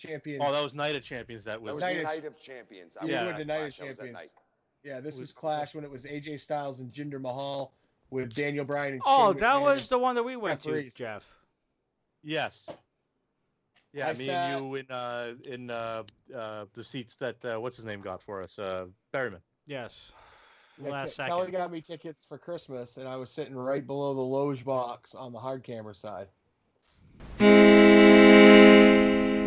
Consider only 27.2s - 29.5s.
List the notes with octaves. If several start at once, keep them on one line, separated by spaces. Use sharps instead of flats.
G#3 C4 E4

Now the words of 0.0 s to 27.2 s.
of Champions. Oh, that was Night of Champions. That That was. was Night of- Night of Champions. I You was were at the Night of Clash. I was at Champions. night. yeah, this was- was Clash when it was AJ Styles and Jinder Mahal with Daniel Bryan and Oh, Shane that was the one that we went to, referees. Jeff. Yes. Yeah, I me sat- and you in uh, in uh, uh, the seats that uh, what's his name got for us, uh, Berryman. Yes. Yeah, Last Ke- Kelly got me tickets for Christmas, and I was sitting right below the loge box on the hard camera side.